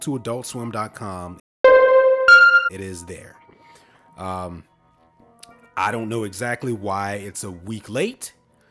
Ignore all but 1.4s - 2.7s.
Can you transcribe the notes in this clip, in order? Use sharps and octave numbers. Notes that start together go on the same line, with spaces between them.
C5
F6